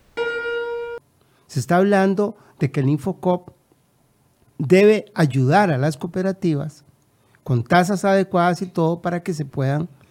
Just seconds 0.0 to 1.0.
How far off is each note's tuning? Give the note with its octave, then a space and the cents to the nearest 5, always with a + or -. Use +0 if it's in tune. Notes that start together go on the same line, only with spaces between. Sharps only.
A#4 +20